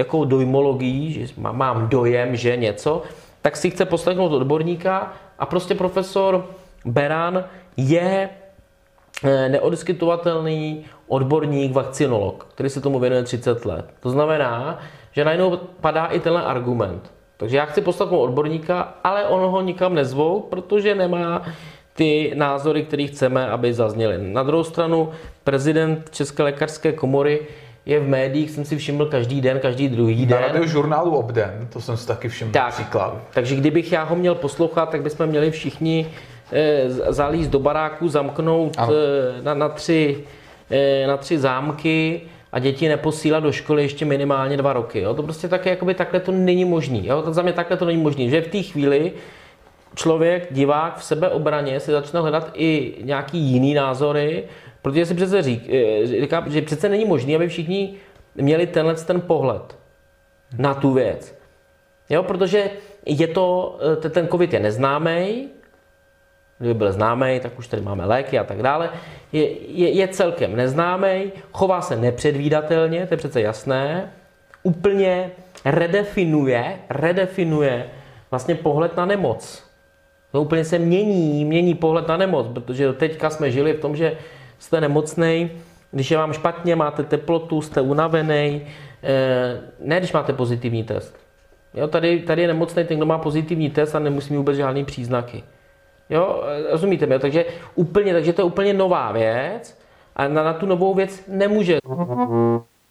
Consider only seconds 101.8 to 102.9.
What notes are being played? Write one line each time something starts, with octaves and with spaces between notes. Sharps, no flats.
C3
F3
B2
B3
A#2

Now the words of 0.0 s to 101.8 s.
jako dojmologií, že mám dojem, že něco, tak si chce poslechnout odborníka a prostě profesor Beran je eh, neodiskutovatelný odborník, vakcinolog, který se tomu věnuje 30 let. To znamená, že najednou padá i tenhle argument. Takže já chci poslat odborníka, ale on ho nikam nezvou, protože nemá ty názory, které chceme, aby zazněly. Na druhou stranu prezident České lékařské komory je v médiích, jsem si všiml každý den, každý druhý den. Na radiožurnálu Obden, to jsem si taky všiml tak, příklad. Takže kdybych já ho měl poslouchat, tak bychom měli všichni e, zalíst do baráku, zamknout e, na, na, tři, e, na tři zámky a děti neposílat do školy ještě minimálně dva roky. Jo? To prostě také, jakoby takhle to není možný. Jo? To za mě takhle to není možný. Že v té chvíli člověk, divák v sebeobraně si začne hledat i nějaký jiný názory, protože si přece řík, eh, říká, že přece není možné, aby všichni měli tenhle ten pohled na tu věc. Jo, protože je to, eh, ten covid je neznámý, kdyby byl známý, tak už tady máme léky a tak dále, je, je, je celkem neznámý, chová se nepředvídatelně, to je přece jasné, úplně redefinuje, redefinuje vlastně pohled na nemoc. To úplně se mění, mění pohled na nemoc, protože teďka jsme žili v tom, že jste nemocný, když je vám špatně, máte teplotu, jste unavený, eh, ne když máte pozitivní test. Jo, tady, tady je nemocný ten, kdo má pozitivní test a nemusí mít vůbec žádný příznaky. Jo, rozumíte mi? Takže, úplně, takže to je úplně nová věc a na, na tu novou věc nemůže